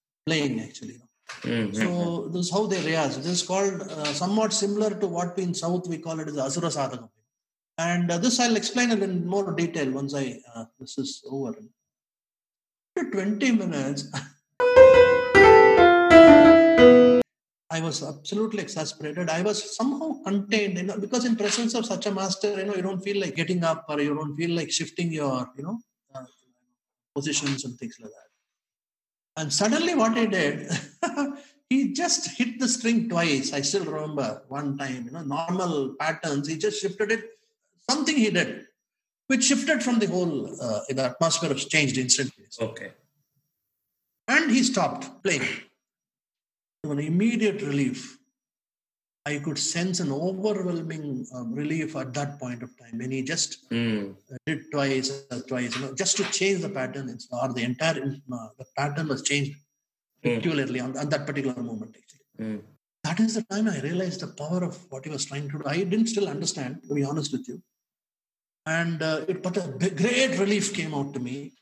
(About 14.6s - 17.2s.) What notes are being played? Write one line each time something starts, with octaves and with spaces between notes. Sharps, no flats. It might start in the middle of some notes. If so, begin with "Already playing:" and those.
Already playing: B4
C5
B4
G4
A4
F4
E4
D4
E4
B3